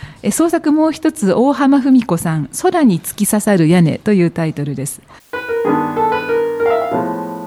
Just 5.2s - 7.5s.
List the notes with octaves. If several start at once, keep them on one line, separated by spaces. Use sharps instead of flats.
B4
A#4
G2 D#3 G#3 B3 D4 G#4
A4
B4
A#4
A#4
F5
E5
F5
A2 F3 G#3 B3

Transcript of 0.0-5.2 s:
創作もう一つ大浜文子さん「空に突き刺さる屋根」というタイトルです。